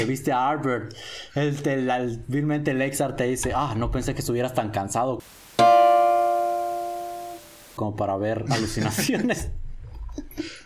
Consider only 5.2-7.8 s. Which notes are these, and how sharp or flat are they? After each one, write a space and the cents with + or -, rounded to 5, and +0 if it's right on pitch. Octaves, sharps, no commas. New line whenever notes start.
F4 +0 D5 +0